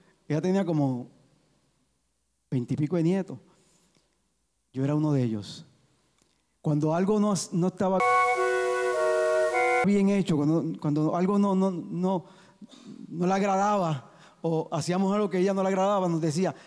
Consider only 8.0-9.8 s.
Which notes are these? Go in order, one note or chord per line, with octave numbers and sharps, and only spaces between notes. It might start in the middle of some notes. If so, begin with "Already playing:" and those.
Already playing: B4 F#5 C#6
F#4 B4 F5
F#4 A#4 D#5
F4 B4 F#5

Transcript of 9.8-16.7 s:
bien hecho, cuando, cuando algo no, no, no, no le agradaba, o hacíamos algo que ella no le agradaba, nos decía,